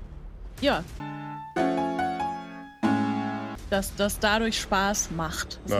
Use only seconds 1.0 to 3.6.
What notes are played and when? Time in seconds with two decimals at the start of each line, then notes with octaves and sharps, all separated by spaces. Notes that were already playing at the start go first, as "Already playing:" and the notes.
Already playing: D3 G#3 A5
1.56 F3 A3 C#4 F#5
1.77 G#5
1.99 F#5
2.20 G#5
2.83 A2 G#3 C#4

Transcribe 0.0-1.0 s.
ja,